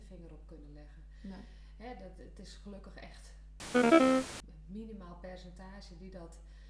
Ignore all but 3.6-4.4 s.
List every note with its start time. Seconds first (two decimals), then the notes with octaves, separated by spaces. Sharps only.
3.75 B3
3.83 A#3
3.91 E4
4.00 C4